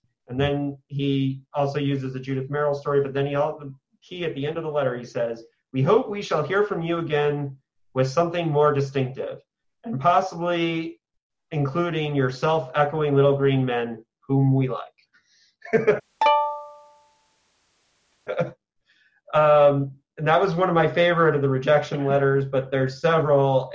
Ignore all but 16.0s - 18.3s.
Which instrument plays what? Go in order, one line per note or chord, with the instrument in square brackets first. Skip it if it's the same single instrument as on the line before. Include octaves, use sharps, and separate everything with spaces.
[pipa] D5 A5